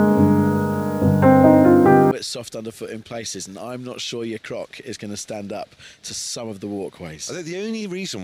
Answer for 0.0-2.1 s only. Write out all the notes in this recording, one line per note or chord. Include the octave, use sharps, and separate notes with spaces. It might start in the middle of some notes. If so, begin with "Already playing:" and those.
Already playing: G2 D3 G#3 A#3
G2 D3
G2 D3
C4
D#4
F4
D3 G4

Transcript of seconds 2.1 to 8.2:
bit soft underfoot in places, and I'm not sure your croc is going to stand up to some of the walkways. I think the only reason